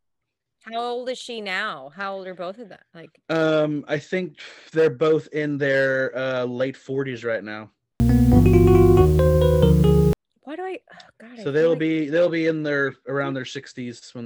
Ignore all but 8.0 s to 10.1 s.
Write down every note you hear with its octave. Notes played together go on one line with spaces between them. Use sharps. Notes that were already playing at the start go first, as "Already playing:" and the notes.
Already playing: C2 B2 A#3
B3
G1 G2 E3 B3
F#4
F4
F#4
F4
D#2 D#3 F#4
C5
B4
D2 D3 F3 A#4
G#4